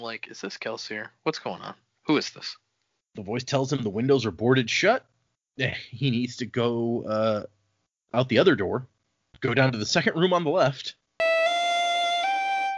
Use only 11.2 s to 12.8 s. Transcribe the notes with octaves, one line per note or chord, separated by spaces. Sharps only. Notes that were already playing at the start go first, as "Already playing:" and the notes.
Already playing: E5
F5
G5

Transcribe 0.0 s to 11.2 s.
Like, is this Kelsier? What's going on? Who is this? The voice tells him the windows are boarded shut. He needs to go uh, out the other door, go down to the second room on the left.